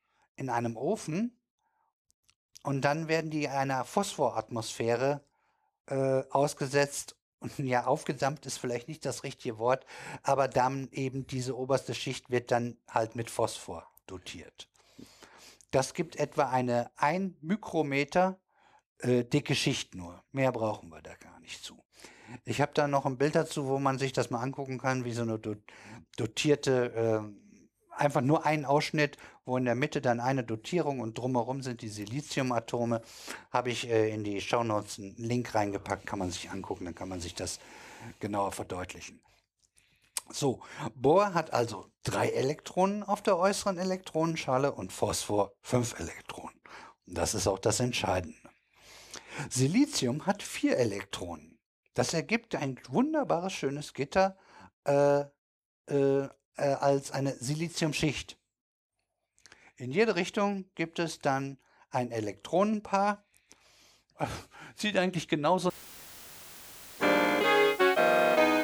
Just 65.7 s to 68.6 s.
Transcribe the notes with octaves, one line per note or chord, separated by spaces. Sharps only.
D#2 G#2 F3 G3 D4
D#3 C#4 G#4
C#4 F#4
D#3 F3 G3 B3 D#5
E2 B3 D#4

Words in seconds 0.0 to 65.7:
in einem Ofen und dann werden die einer Phosphoratmosphäre äh, ausgesetzt und ja, aufgesamt ist vielleicht nicht das richtige Wort, aber dann eben diese oberste Schicht wird dann halt mit Phosphor dotiert. Das gibt etwa eine ein Mikrometer äh, dicke Schicht nur. Mehr brauchen wir da gar nicht zu. Ich habe da noch ein Bild dazu, wo man sich das mal angucken kann, wie so eine dotierte äh, einfach nur ein Ausschnitt, wo in der Mitte dann eine Dotierung und drumherum sind die Siliziumatome. Habe ich äh, in die Shownotes einen Link reingepackt, kann man sich angucken, dann kann man sich das genauer verdeutlichen. So, Bohr hat also drei Elektronen auf der äußeren Elektronenschale und Phosphor fünf Elektronen. Und das ist auch das Entscheidende. Silizium hat vier Elektronen. Das ergibt ein wunderbares, schönes Gitter äh, äh, äh, als eine Siliziumschicht. In jede Richtung gibt es dann ein Elektronenpaar. Sieht eigentlich genauso